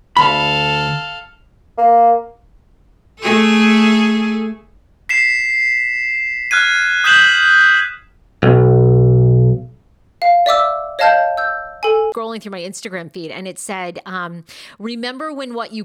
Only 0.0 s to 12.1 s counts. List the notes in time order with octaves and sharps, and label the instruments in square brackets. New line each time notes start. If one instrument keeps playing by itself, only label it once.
[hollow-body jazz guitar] D2 B5 [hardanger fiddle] A4 F5
[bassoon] A#3
[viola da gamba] A3 G#4 A4
[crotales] B6 C7 E7
F6 F#6 G#6 D#7
D#6 F#6 G6 B6 E7 F#7
[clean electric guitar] B1
[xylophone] F5
D5 E5 D6 E6
C#5 D#5 F5 A5 F6 G6
E6 G6
A4 G#5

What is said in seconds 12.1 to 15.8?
scrolling through my Instagram feed and it said, um, Remember when what you